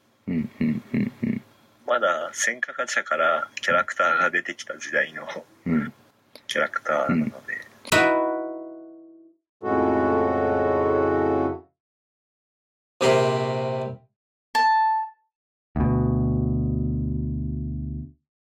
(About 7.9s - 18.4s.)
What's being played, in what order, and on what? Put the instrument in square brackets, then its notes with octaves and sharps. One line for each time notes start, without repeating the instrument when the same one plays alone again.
[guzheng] D#4 E4 F#4 B4
[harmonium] F2 A2 C#3 G#3 F#4 A4
[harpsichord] A#1 C3 G4 A#4 B5 C6
[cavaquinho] A5
[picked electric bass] D2 B2